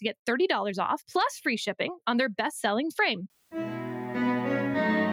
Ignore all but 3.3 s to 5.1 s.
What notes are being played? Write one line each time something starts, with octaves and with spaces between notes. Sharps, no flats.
B2 G#3 E4
B3
C#4
G#2 F#3 A3 D#4